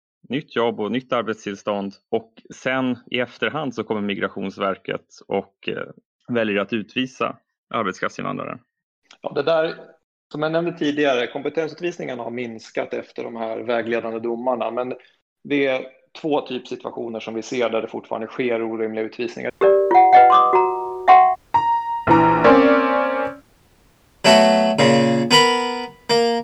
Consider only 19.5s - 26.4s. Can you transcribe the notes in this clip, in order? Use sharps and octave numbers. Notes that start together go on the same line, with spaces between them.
G4 A#4 D5
F4 F#5
B4 D#5 F#5
C6 D6 D#6
F#4 A#5
E5 F#5 G5 C6 C#6
A#5
A#1 E3 A#5
A#3 C4 C#4 D5
F#3 A3 B3 F#4
A#2 C#3
B3 A#4 B5
A#3